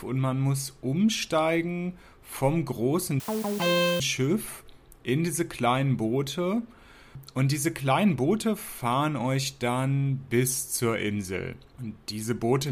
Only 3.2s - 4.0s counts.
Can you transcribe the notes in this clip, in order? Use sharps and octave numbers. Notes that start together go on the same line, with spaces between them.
A3
G#3
F3 C5